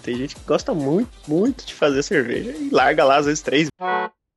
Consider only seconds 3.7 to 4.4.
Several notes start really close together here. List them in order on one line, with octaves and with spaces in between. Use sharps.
F#3 F#4 B4 A3